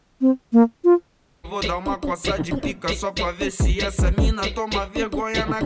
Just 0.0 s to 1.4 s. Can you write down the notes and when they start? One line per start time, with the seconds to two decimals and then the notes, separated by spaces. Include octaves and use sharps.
0.21 C4
0.53 A#3
0.84 F4